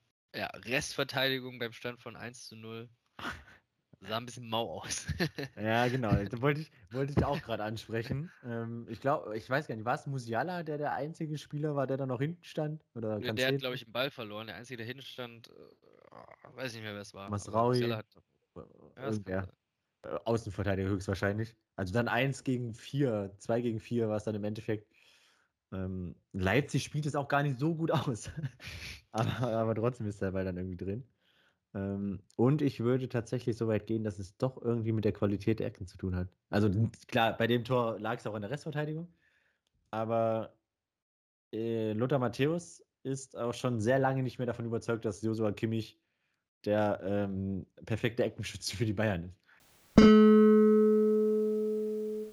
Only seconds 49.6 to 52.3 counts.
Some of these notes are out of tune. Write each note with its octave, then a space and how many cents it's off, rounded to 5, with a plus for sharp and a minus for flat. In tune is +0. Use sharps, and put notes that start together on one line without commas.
A3 -45